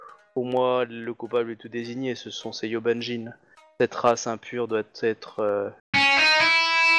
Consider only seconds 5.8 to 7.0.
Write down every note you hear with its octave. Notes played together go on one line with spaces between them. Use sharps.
C#4
D#4
E4